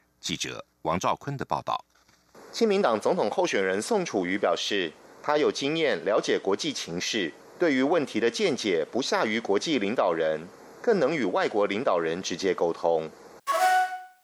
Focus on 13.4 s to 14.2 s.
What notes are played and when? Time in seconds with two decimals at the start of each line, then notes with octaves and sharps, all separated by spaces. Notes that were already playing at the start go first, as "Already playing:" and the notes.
13.48 C#6
13.53 E5
13.59 F#5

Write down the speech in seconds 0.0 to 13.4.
记者王兆坤的报道。亲民党总统候选人宋楚瑜表示，他有经验，了解国际情势，对于问题的见解不下于国际领导人，更能与外国领导人直接沟通。